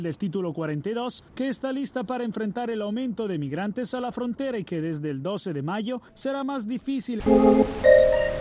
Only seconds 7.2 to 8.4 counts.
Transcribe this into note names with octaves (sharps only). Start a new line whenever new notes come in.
A3 C4 G#4
C5 D5 D#5 A#6
A#5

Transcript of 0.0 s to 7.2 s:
del título 42 que está lista para enfrentar el aumento de migrantes a la frontera y que desde el 12 de mayo será más difícil